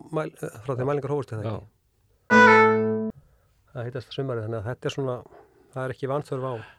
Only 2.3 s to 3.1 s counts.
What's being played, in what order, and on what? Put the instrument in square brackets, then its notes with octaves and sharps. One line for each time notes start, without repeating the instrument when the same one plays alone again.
[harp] A2 [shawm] B4
[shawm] A4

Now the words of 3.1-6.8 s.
Það heitast sumarið, þannig að þetta er svona, það er ekki vanþörf á.